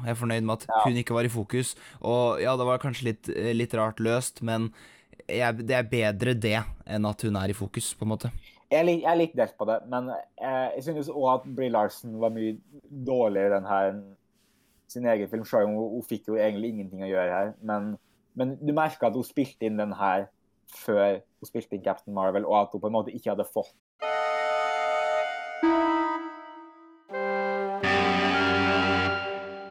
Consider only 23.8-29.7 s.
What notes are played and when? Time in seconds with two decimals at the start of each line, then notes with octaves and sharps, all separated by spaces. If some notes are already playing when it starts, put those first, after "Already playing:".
24.02 A4 D#5 F5 F#5
25.63 D#4 E4 B5
27.13 G3 C5
27.84 F#2 G3 B3
28.34 G3 F6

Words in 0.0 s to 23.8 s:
da Jeg er fornøyd med at Ja. hun ikke var i fokus. Og ja, det var kanskje litt, litt rart løst, men jeg, det er bedre det enn at hun er i fokus, på en måte. Jeg lik, jeg er litt delt på det, men eh, jeg synes òg at Brie Larson var mye dårligere den her enn sin egen film. Selv om hun, hun fikk jo egentlig ingenting å gjøre her. Men, men du merka at hun spilte inn den her før hun spilte inn Captain Marvel, og at hun på en måte ikke hadde fått